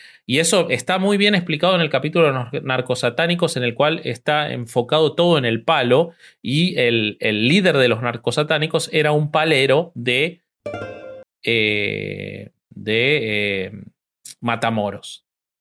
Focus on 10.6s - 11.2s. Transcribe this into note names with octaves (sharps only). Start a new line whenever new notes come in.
D5
F5
C5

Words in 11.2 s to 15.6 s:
eh, de eh, Matamoros.